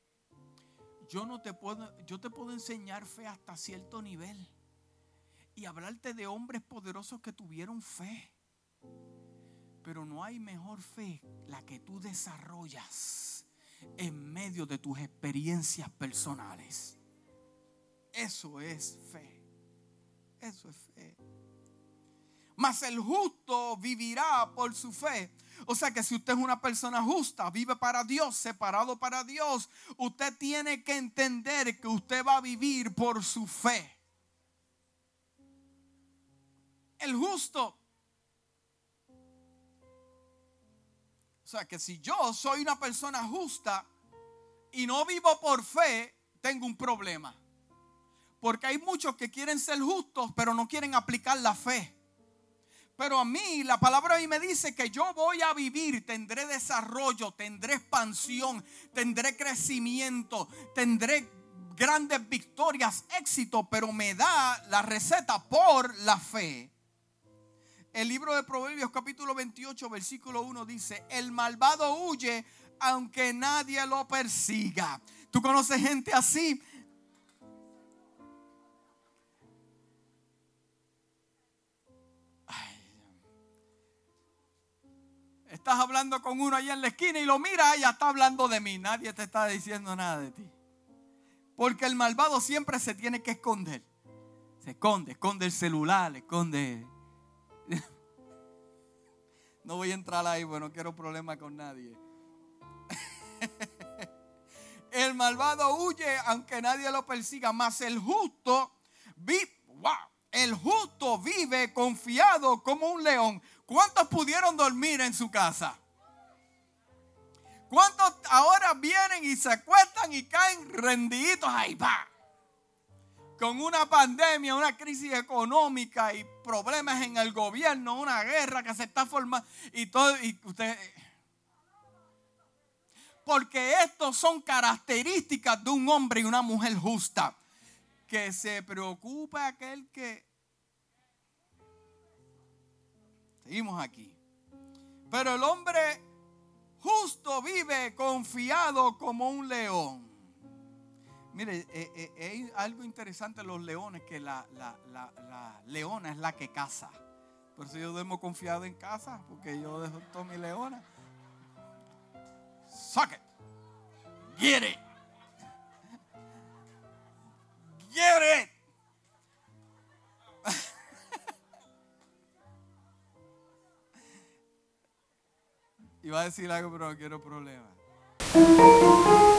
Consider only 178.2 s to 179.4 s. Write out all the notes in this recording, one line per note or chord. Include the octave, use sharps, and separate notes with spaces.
E4
A#4
F4
G#4